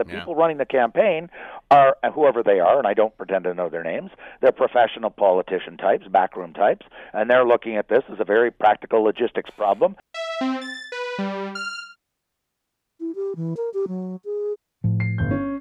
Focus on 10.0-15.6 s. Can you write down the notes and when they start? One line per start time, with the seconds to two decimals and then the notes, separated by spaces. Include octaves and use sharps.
10.14 E5
10.41 C4
10.61 A6
10.92 B4
11.18 G3
11.55 F6
12.99 E4
13.15 G4
13.36 E3
13.57 A#4
13.74 G4
13.88 F#3
14.25 G#4
14.84 A2 F3
15.00 C7
15.18 G1 G6
15.31 C#4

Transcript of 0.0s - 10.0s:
The yeah. people running the campaign are whoever they are, and I don't pretend to know their names. They're professional politician types, backroom types, and they're looking at this as a very practical logistics problem.